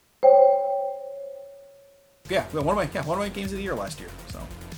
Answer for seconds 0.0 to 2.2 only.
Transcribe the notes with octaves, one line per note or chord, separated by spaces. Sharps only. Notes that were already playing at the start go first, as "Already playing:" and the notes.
C5 C#5 G5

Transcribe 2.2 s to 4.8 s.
Yeah, one of my yeah one of my games of the year last year. So